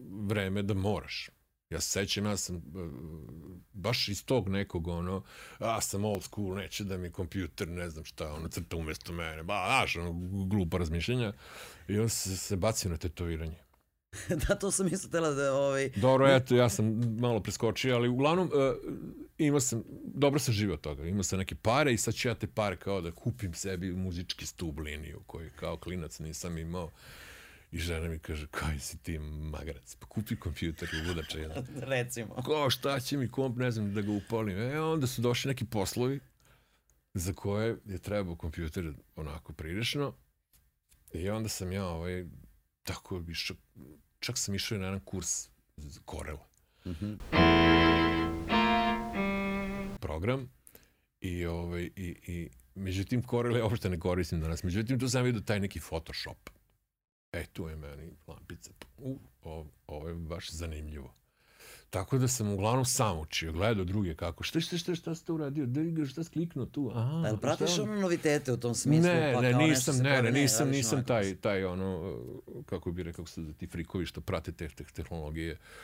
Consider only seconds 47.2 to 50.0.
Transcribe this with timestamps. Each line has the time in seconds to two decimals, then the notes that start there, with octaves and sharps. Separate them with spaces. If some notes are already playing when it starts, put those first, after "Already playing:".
47.33 E2 A3 E4 C6
48.48 A3 A#3 F4
49.13 G3